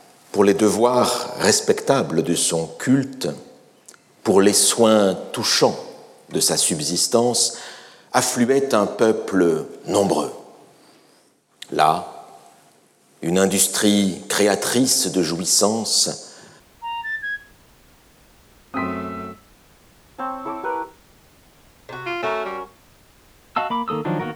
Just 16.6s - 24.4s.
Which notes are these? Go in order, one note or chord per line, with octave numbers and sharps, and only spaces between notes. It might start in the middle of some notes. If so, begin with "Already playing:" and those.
A#5
A6
G#6
F#2 A3 C4 G5 C6 D#6 E6 B6
C4 C#5 A5
E4 A4 C#5 D6
G4 A#4 B4
C3 F#4
F4
A3 C#4 F#4 A#4
G3
F#4 D#5 F5 A5 E6
A#3 B5 D6
D#3 A#3 A4 D#6 E6
D#3 F3 F#3 D4 D#4
D#3 A#3 B3 F#4 A#4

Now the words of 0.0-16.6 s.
pour les devoirs respectables de son culte, pour les soins touchants de sa subsistance, affluait un peuple nombreux. Là, une industrie créatrice de jouissance